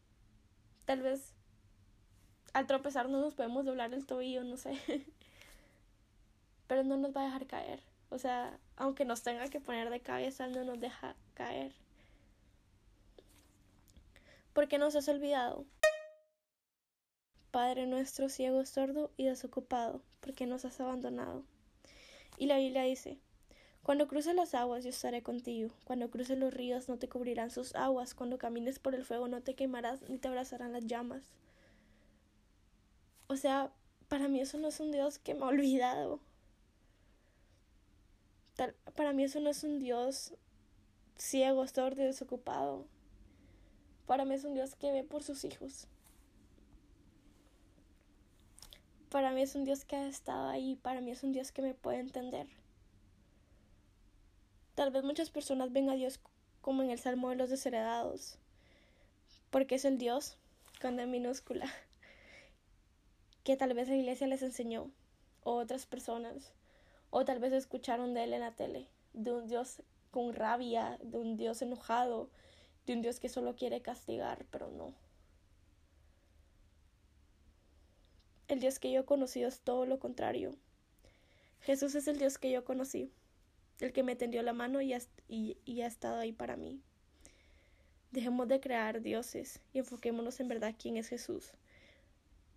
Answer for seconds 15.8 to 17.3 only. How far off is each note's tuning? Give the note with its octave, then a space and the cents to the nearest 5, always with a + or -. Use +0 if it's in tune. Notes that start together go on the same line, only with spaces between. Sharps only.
D#5 -5